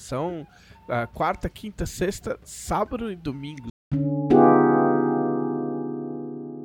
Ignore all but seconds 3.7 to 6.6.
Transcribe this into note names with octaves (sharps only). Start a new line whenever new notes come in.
D3 C#4
B3 D#4 F4 G4 G#4 F#5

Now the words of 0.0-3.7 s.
São uh, quarta, quinta, sexta, sábado e domingo.